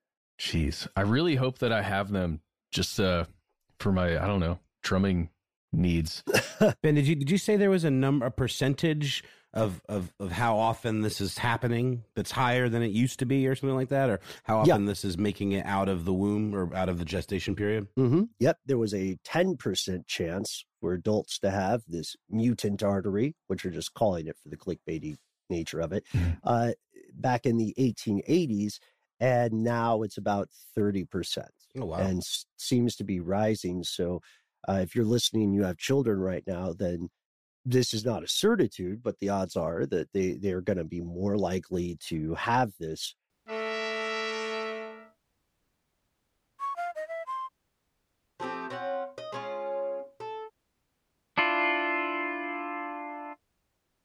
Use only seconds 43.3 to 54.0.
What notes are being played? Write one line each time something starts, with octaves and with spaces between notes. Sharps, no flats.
A3 D4 A#4 E5
C#6
F5
D#5
E5
C6
F3 A3 C4 G4
C4 C#4 F4 F#5
D#5
G#3 C#4 F4
A4
D4 E4 F4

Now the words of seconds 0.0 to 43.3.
Jeez. I really hope that I have them just uh for my I don't know, drumming needs. Ben, did you did you say there was a number, a percentage of of of how often this is happening that's higher than it used to be, or something like that, or how Yeah. often this is making it out of the womb or out of the gestation period? Mm-hmm. Yep, there was a 10% chance for adults to have this mutant artery, which are just calling it for the clickbaity nature of it, uh, back in the 1880s. And now it's about 30%. Oh, wow. And s- seems to be rising. So uh, if you're listening you have children right now, then this is not a certitude, but the odds are that they, they're going to be more likely to have this